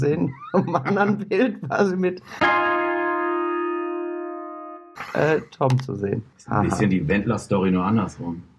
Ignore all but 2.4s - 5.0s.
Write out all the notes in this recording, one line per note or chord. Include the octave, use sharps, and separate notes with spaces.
D#4 F4 G#5 C6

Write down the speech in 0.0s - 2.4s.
sehen, am anderen Bild war sie mit